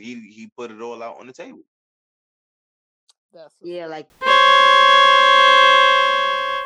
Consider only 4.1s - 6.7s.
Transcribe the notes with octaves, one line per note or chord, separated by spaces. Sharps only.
C5 C#5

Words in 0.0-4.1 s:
he he put it all out on the table. That's what's Yeah, like